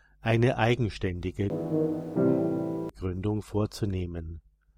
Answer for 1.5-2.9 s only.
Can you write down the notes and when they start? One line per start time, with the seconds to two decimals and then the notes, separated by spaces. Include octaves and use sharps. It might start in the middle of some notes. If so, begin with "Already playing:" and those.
Already playing: G#1 G2 E3 G#3 B3
1.71 D#3
2.16 A2 C3 E3 G3